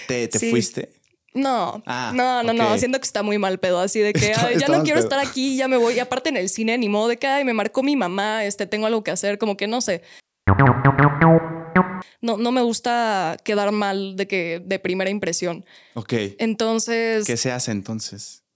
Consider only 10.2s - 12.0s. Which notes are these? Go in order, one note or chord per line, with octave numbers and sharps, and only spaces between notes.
G2
C#3
B2
C#3
C#3
D3
E3
F#3